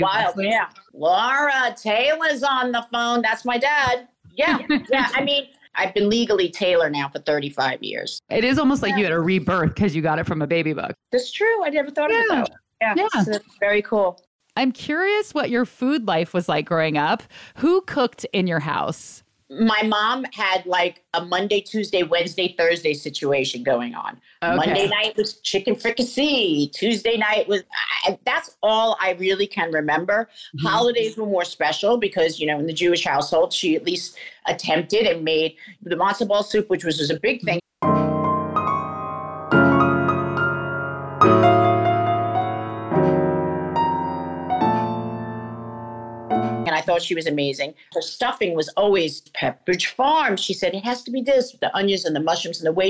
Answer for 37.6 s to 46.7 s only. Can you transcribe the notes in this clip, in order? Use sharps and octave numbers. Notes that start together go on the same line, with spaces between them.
F#2 D#3 A3 C6
C6
D#6
C#6
F#2 C#3 F3 A3 F6
C#6
D#6
D#6
F6
A2 F#3 A3 D#6
F5
F5
F5
F5
F#5
F2 D#3 F#3
A#5
F#5
A#2 F3 A3 A5
A#2 A3 F#5